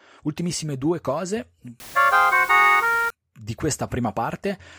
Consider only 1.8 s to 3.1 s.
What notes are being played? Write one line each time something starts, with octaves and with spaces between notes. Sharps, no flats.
C#5 D5 F5
G#4 C5 F5 G5
F#4 C5 F#5
F#4 G#4 F#5 A#5
A#4